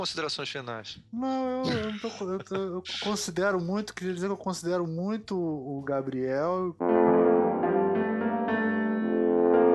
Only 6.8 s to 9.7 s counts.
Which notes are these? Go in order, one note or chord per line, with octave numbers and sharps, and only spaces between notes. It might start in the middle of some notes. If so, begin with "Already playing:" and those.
Already playing: F2
A3
E3
A#3
G2 G3
F3
G3
A3
A#3
A3
F2
A#3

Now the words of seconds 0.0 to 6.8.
considerações finais? Não, eu, eu, tô, eu, eu, considero muito, queria dizer que eu considero muito o Gabriel